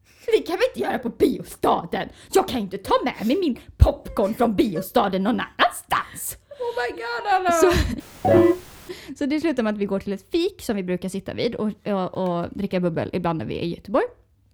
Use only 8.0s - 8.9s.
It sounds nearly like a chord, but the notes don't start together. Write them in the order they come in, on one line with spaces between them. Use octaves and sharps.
F#5 C#5 E5 F4 E4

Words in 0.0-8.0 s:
Det kan vi inte göra på biostaden. Jag kan inte ta med mig min popcorn från biostaden någon annanstans. Oh my god Anna! Så,